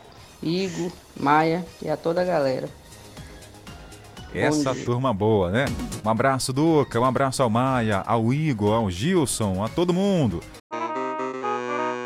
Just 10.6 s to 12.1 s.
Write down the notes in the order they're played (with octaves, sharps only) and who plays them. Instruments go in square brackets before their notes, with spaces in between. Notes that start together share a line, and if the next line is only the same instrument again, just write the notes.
[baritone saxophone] A#2 [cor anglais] D#4
[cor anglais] E4
D#4
[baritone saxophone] C3
C3
C3
[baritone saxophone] B2 [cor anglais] G#4
[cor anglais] D4
D#4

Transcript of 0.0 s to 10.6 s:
Igor, Maia e a toda a galera. Essa turma boa, né? Um abraço, Duca. Um abraço ao Maia, ao Igor, ao Gilson, a todo mundo.